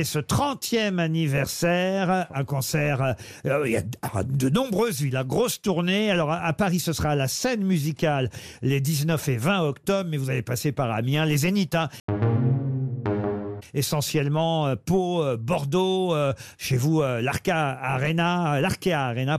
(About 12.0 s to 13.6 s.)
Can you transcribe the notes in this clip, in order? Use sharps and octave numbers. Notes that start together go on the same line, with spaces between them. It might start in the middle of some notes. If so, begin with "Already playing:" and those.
G#2
A#2
C3
C#3
C3
A#2
G#2
G#2